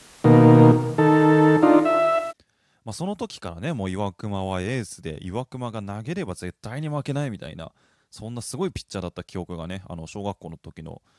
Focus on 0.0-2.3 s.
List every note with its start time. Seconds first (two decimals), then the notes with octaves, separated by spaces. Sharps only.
0.24 B2 D#3 A#3
0.98 D#3 A4
1.63 D4 D#4 F4
1.85 E5